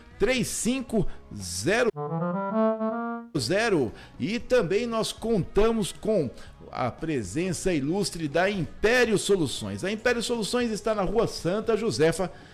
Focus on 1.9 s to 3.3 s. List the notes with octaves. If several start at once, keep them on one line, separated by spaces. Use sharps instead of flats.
D3
E3
F3
G3
A3
A3
A#3